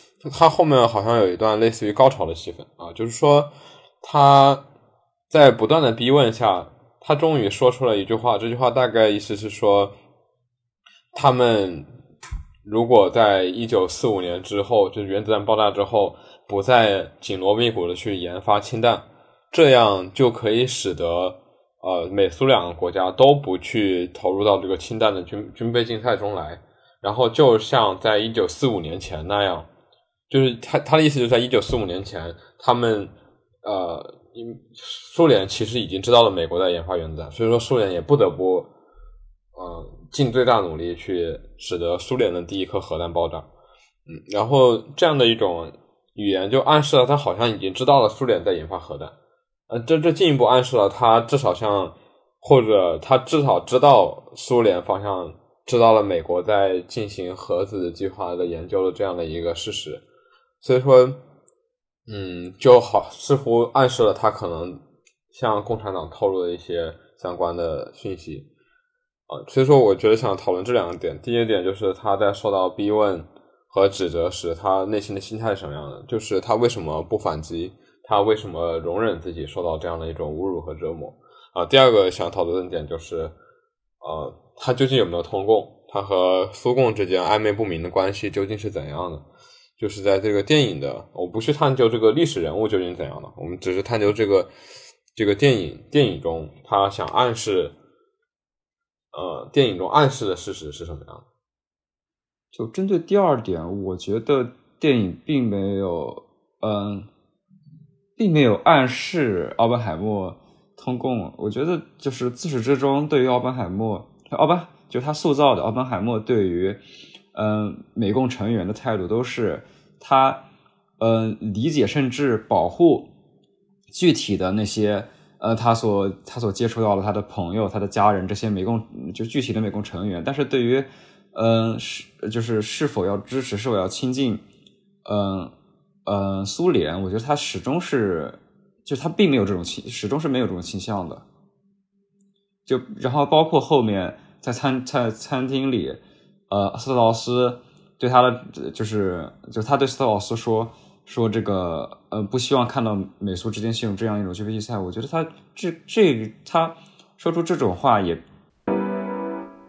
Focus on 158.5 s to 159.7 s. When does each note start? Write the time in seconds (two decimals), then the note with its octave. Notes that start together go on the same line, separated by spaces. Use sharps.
158.67 G3 B3 C#4 E4 A#4 B4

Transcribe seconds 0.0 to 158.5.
他后面好像有一段类似于高潮的戏份啊，就是说他在不断的逼问下，他终于说出了一句话，这句话大概意思是说，他们如果在一九四五年之后，就是原子弹爆炸之后，不再紧锣密鼓的去研发氢弹，这样就可以使得。呃，美苏两个国家都不去投入到这个氢弹的军军备竞赛中来，然后就像在一九四五年前那样，就是他他的意思就是在一九四五年前，他们呃，苏联其实已经知道了美国在研发原子弹，所以说苏联也不得不呃尽最大努力去使得苏联的第一颗核弹爆炸，嗯，然后这样的一种语言就暗示了他好像已经知道了苏联在研发核弹。呃，这这进一步暗示了他至少像，或者他至少知道苏联方向知道了美国在进行核子计划的研究的这样的一个事实，所以说，嗯，就好似乎暗示了他可能向共产党透露了一些相关的讯息，啊，所以说我觉得想讨论这两个点，第一个点就是他在受到逼问和指责时，他内心的心态是什么样的，就是他为什么不反击。他为什么容忍自己受到这样的一种侮辱和折磨啊？第二个想讨论的点就是，呃，他究竟有没有通共？他和苏共之间暧昧不明的关系究竟是怎样的？就是在这个电影的，我不去探究这个历史人物究竟怎样的，我们只是探究这个这个电影电影中他想暗示，呃，电影中暗示的事实是什么样的？就针对第二点，我觉得电影并没有，嗯。并没有暗示奥本海默通共，我觉得就是自始至终对于奥本海默，奥本就他塑造的奥本海默对于嗯美共成员的态度都是他嗯理解甚至保护具体的那些呃他所他所接触到的他的朋友他的家人这些美共就具体的美共成员，但是对于嗯是就是是否要支持是否要亲近嗯。呃，苏联，我觉得他始终是，就他并没有这种倾，始终是没有这种倾向的。就然后包括后面在餐在餐厅里，呃，斯特劳斯对他的就是，就他对斯特劳斯说说这个，呃，不希望看到美苏之间陷入这样一种军备竞赛。我觉得他这这他说出这种话也，